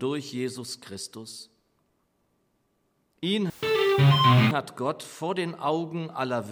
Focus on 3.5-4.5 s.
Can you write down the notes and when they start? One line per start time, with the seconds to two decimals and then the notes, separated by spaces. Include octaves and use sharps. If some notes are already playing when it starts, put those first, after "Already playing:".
3.63 A4
3.75 G4
3.99 C#3
4.11 C6
4.24 B2
4.37 A2